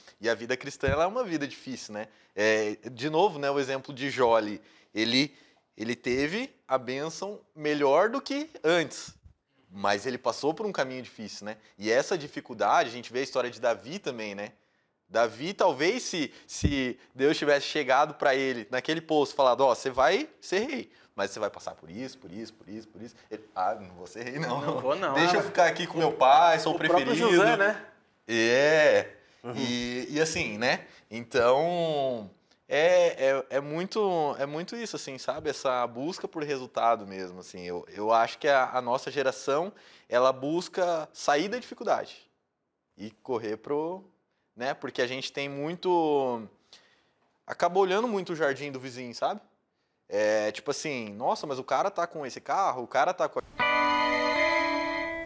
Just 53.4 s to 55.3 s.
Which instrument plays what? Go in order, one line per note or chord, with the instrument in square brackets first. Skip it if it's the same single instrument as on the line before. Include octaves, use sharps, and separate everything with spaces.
[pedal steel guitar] B3 B4 D5 [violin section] D4 D#5 C7
[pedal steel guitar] E4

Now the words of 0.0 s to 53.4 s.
E a vida cristã ela é uma vida difícil, né? É, de novo, né, o exemplo de Joli ele, ele teve a bênção melhor do que antes. Mas ele passou por um caminho difícil, né? E essa dificuldade, a gente vê a história de Davi também, né? Davi, talvez se, se Deus tivesse chegado para ele naquele posto, falado: Ó, oh, você vai ser rei, mas você vai passar por isso, por isso, por isso, por isso. Ele, ah, não vou ser rei, não. Não vou, não. Deixa eu ficar aqui com o, meu pai, sou o, o preferido. José, né? É. Uhum. E, e assim, né? Então, é, é, é, muito, é muito isso, assim, sabe? Essa busca por resultado mesmo, assim. Eu, eu acho que a, a nossa geração, ela busca sair da dificuldade e correr pro... Né? Porque a gente tem muito... Acaba olhando muito o jardim do vizinho, sabe? É, tipo assim, nossa, mas o cara tá com esse carro, o cara tá com